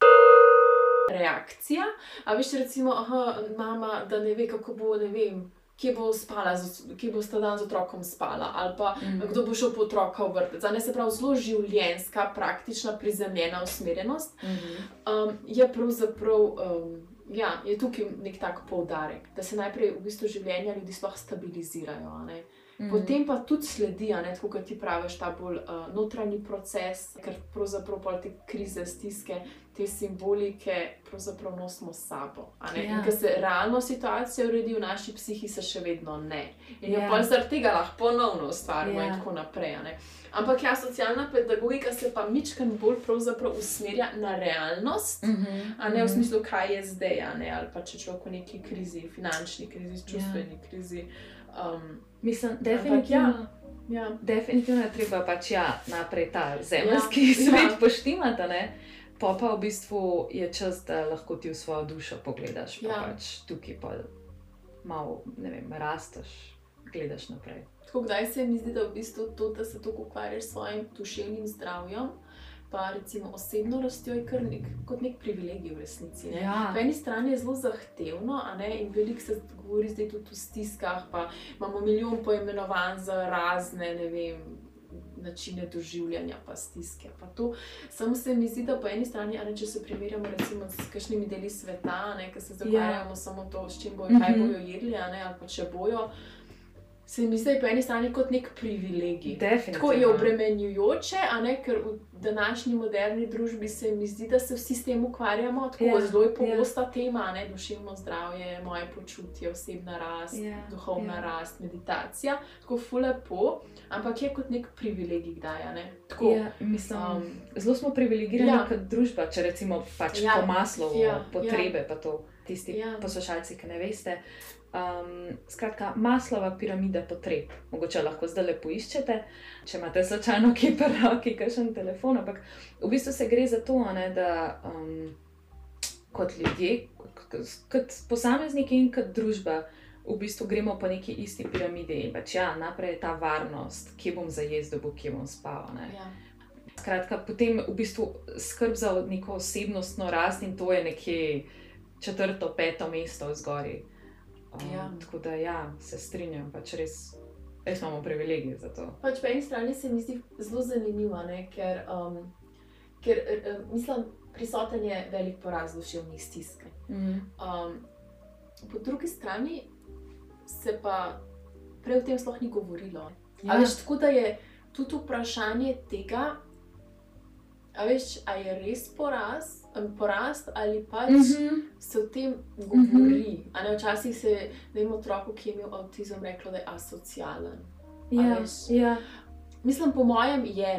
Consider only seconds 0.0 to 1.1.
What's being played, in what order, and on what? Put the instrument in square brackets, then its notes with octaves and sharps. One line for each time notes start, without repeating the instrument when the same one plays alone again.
[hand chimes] A#4 B4 C#5 D#6 F#6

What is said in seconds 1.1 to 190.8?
reakcija. A veš, recimo, aha, mama, da ne ve, kako bo, ne vem. kje bo spala, kje bo sta dan z otrokom spala, ali pa mm. kdo bo šel po otroka v vrtec. A Ne se pravi, zelo življenjska, praktična, prizemljena usmerjenost um, je pravzaprav. Um, Ja, je tukaj nek tak poudarek, da se najprej v bistvu življenja ljudi sploh stabilizirajo. a Mhm. Potem pa tudi sledi, ne, tako kot ti praviš, ta bolj uh, notranji proces, ker pravzaprav te krize, stiske, te simbolike pravzaprav nosimo s sabo. Ja. In ker se realno situacija uredi v naši psihi, se še vedno ne. In Ja. pa zaradi tega lahko ponovno ustvarimo Ja. in tako naprej. Ampak ja, socialna pedagogika se pa mičken bolj usmerja na realnost. Mhm. A ne v smislu, kaj je zdaj, ne, ali pa če človek v neki krizi, finančni krizi, čustveni ja. krizi. Um, Mislim, definitivno. ja. Definitivno je treba pač ja, naprej ta Ja, ja, svet ja. ja. poštimati, pa pa v bistvu je čas, da lahko ti v svojo dušo pogledaš, pa Ja. ja. pač tukaj pa malo, ne vem, rasteš, gledaš naprej. Tako kdaj se mi zdi, da v bistvu to, da se tako ukvarjaš s svojim duševnim zdravjem, pa recimo osebno rastjo, je kar nek, kot nek privilegij v resnici. Ne? Ja. Po eni strani je zelo zahtevno, ne, in veliko se govori zdaj tudi o stiskah, pa imamo milijon poimenovanj za razne, ne vem. Načine doživljanja, pa stiske. Pa to. Samo se mi zdi, da po eni strani, ne, če se primerjamo recimo s kakšnimi deli sveta, ki se zakvarjamo ja. samo to, s čim bojo, kaj Mhm. bojo jedli, ne, ali pa če bojo, se mi zdi po eni strani kot nek privilegij. Definitivno. Tako je obremenjujoče, a ne, ker v današnji moderni družbi se mi zdi, da se vsi s tem ukvarjamo. Tako Ja, yeah, zelo je pogosta yeah. tema, ne duševno zdravje, moje počutje, osebna rast, Ja, yeah, duhovna ja. yeah. rast, meditacija. Tako fulepo, ampak je kot nek privilegij, kdaj. a ne. Tako, Ja, mislim, um, zelo smo privilegirani ja. ja. kot družba, če rečemo pač Ja, ja. po maslovu, ja, ja. potrebe, ja. pa to tisti Ja. ja. poslušalci, ki ne veste. Um, skratka, maslova piramida potreb. Mogoče lahko zdaj lepo iščete, če imate slučajno pri roki, kakšen telefon. Ampak v bistvu se gre za to, ne, da um, kot ljudje, kot, kot posamezniki in kot družba. V bistvu gremo po neki isti piramidi pač ja, naprej je ta varnost, kje bom zajezdil, bo kje bom spal. ne. ja. Skratka, potem v bistvu skrb za neko osebnostno rast in to je nekje četrto, peto mesto zgori. Um, Ja. Tako da ja, se strinjam, pač res, res imamo privilegij za to. Pač po eni strani se mi zdi zelo zanimivo, ne, ker, um, ker um, mislim, prisoten je velik poraz duševnih stisk. Mm. Um, po drugi strani se pa prej o tem sploh ni govorilo. Ja. Ja. Veš, tako da je tudi vprašanje tega, a veš, a je res poraz, porast ali pač mm -hmm. -hmm. se o tem govori. Mm -hmm. ne, včasih se je ne, otroku, ki je imel avtizem, reklo, da je asocialen. Ja, ja, Mislim, po mojem je